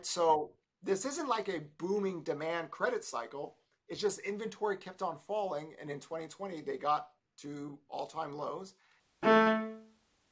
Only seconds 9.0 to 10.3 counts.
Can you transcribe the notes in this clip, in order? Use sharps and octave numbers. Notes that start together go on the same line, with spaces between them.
A3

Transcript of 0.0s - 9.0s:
So this isn't like a booming demand credit cycle. It's just inventory kept on falling. And in 2020, they got to all time lows.